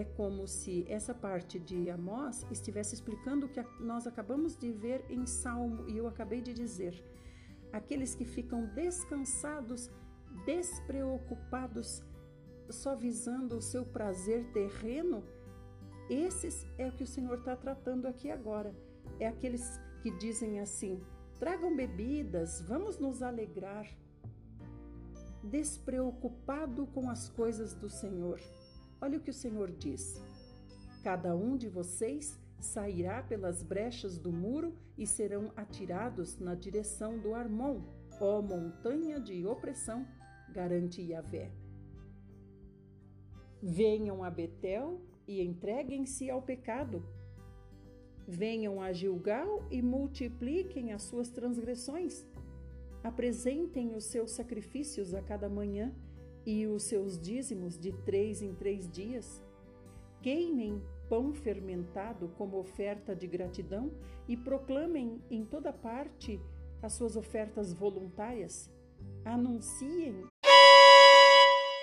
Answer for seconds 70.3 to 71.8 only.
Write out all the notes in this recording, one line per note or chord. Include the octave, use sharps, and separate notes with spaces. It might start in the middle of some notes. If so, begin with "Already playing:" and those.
C#5 B5